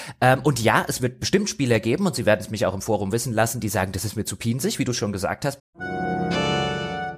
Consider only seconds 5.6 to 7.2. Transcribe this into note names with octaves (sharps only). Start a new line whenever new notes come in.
C#2 F#2 D#3 F3 F#5
C#3 A4 D5